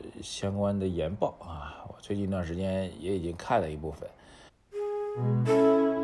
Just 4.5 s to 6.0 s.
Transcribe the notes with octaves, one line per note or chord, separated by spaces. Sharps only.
G#4
B2 G#3
C#4 E4 A4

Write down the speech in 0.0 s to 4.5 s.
相关的研报啊。我最近一段时间也已经看了一部分。